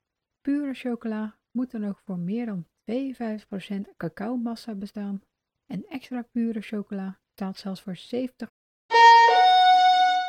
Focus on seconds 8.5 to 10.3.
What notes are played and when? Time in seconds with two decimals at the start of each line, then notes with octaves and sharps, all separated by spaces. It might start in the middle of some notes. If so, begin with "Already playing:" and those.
8.91 A#4
9.30 F#5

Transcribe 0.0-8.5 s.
Pure chocola moet dan ook voor meer dan 52% cacaomassa bestaan en extra pure chocola bestaat zelfs voor